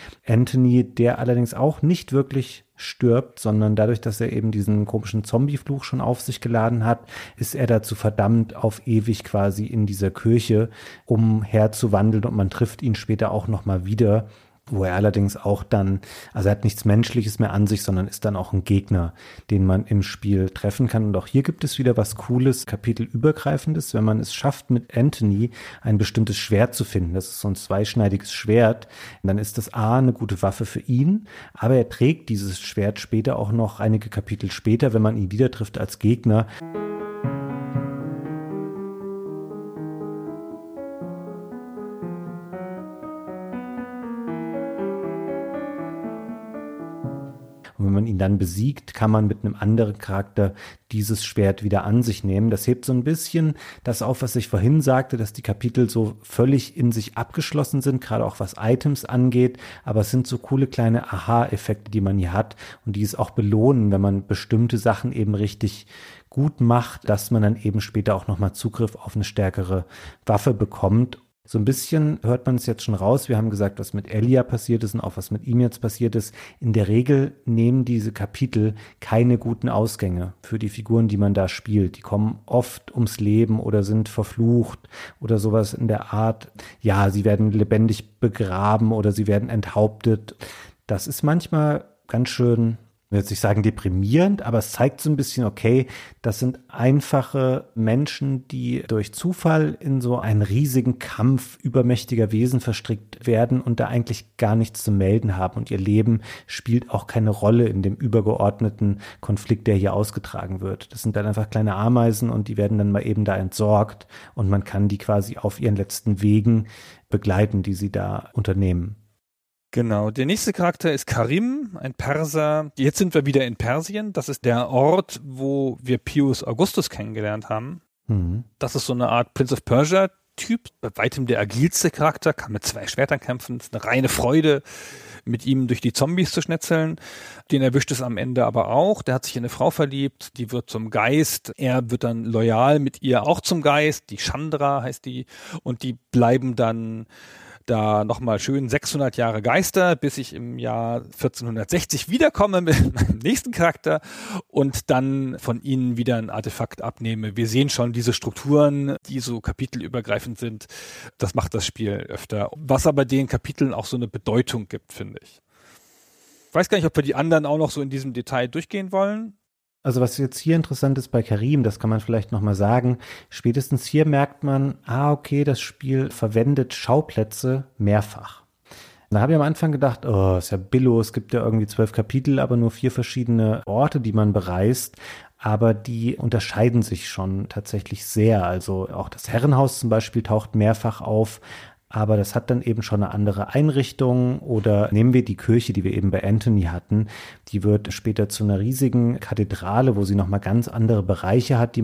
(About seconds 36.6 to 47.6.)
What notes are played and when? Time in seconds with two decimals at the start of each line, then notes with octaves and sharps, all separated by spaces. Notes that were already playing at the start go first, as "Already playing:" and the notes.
Already playing: E3
36.74 G#3
36.99 G#3
37.24 C#3
37.49 B3
37.75 C#3
38.01 D#3
38.25 D#3
38.50 G3
38.76 G3
39.01 G3
39.26 D#3
39.50 G#3
39.76 D#3
40.00 G#3
40.26 E4
40.51 E4
40.77 C#4
41.01 F3
41.27 G#3
41.52 B3
41.77 G#3
42.02 F3
42.27 F3
42.53 F#3
42.77 D#4
43.03 D#4
43.27 F#3
43.53 B3
43.77 B3
44.02 A#3
44.27 E3
44.54 C#4
44.78 G3
45.03 E3
45.28 C#4
45.54 D4
45.78 E3
46.04 A3
46.29 A3
46.54 D4
46.79 E3
47.04 C#3